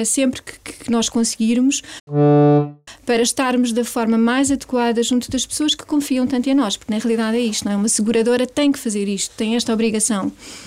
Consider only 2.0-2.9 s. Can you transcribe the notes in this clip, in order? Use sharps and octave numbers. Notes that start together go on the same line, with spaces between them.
D3